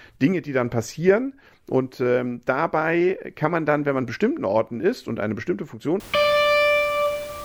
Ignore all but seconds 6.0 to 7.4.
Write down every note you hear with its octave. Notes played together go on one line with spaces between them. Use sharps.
D5